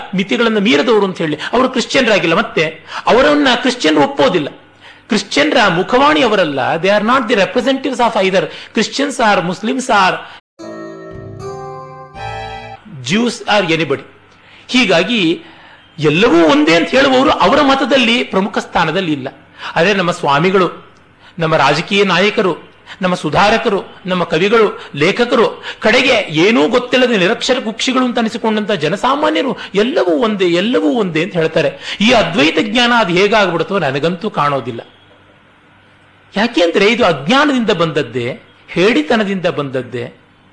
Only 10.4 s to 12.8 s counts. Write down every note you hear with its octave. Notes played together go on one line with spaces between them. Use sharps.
A1 E4 C#5 D#5 E6
G#2 C3
F2 D3 F#4 G4 C5 G5
D#1 A1 A4 D5 E5 G5 G#5 A#5